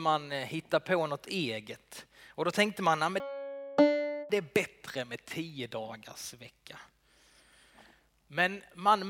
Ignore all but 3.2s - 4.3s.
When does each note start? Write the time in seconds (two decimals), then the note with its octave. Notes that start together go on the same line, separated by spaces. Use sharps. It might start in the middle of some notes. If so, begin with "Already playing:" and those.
Already playing: C#4
3.78 D4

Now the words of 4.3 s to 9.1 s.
det är bättre med tio dagars vecka. Men man